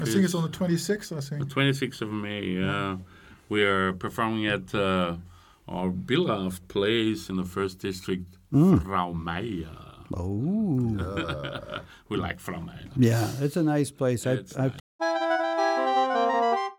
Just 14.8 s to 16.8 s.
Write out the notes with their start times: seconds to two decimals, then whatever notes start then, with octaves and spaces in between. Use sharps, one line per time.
15.01 E4 G#5
15.15 G5
15.20 E4
15.30 F#5
15.39 E4 G5
15.57 G4 G#5
15.77 C4
15.86 G5
15.96 C4
16.10 F#5
16.14 A#3 G5
16.29 A#3 A#5
16.42 B5
16.52 G4 C6